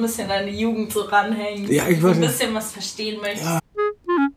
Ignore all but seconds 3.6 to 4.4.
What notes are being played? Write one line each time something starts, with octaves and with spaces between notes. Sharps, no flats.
G#4
F4
C#4